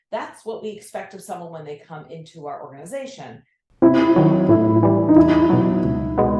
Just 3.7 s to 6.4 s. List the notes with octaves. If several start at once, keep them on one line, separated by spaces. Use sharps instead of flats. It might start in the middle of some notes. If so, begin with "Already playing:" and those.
C3 E4
D#3 F#3
A2 E4
E3 G3
D#4
E2 E4
B2 F#3
C#2
B2 G#3 B3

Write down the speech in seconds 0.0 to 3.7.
That's what we expect of someone when they come into our organization.